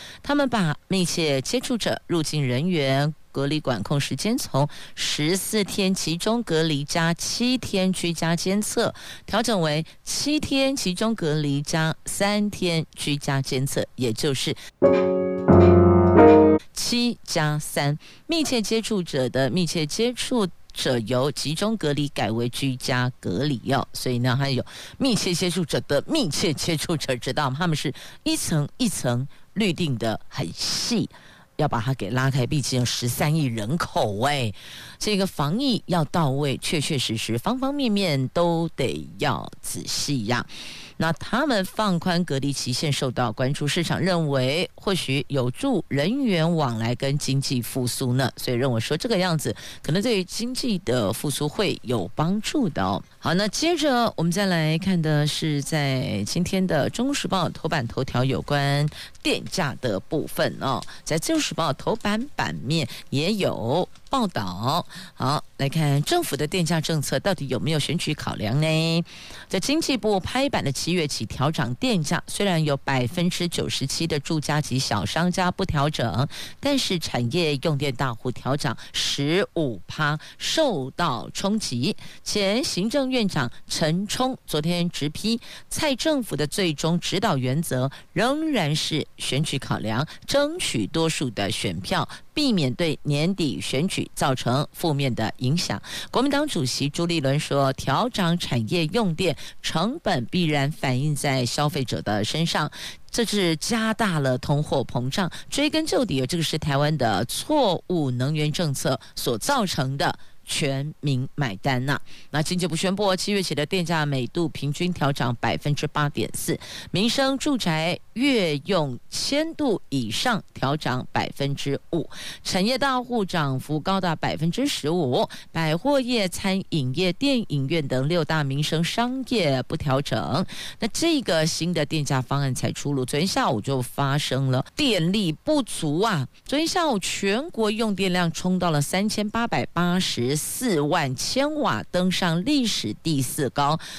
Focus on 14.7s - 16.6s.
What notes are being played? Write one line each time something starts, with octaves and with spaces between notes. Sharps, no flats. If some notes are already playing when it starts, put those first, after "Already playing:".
F#3 C#4 G#4 C#5
F#2 F3 G#3
G#3 D#4 A#4 F5